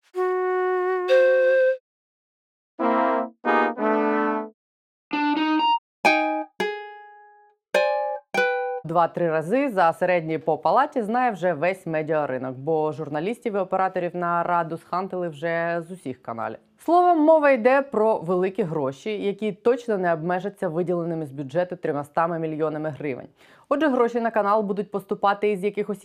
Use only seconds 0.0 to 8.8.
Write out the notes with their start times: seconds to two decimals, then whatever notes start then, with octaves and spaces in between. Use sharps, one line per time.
0.15 F#4
1.09 C5
2.79 A#3 C4 E4
3.43 A#3 B3 D#4 F4 G4 G#4
3.77 A3 B3 D4
5.13 D4
5.37 D#4
5.59 A#5
6.05 D#4 G5 G#5
6.60 G#4
7.74 C5 D5 G#5
8.34 B4 G5